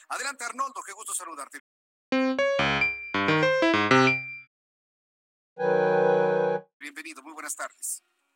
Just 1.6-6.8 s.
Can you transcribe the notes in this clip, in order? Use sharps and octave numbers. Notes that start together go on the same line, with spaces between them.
C4
C#5
C#2
D7
G2
D#3
C5
E4
G#2
C3
D7
D#3 F#3 B4 G5 G#5